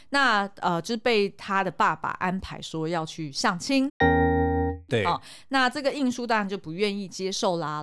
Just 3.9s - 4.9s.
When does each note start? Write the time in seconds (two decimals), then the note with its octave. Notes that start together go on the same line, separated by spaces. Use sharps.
4.00 E2 C#4 A#4 G5 A#6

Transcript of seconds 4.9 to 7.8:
对。哦，那这个印书当然就不愿意接受啦。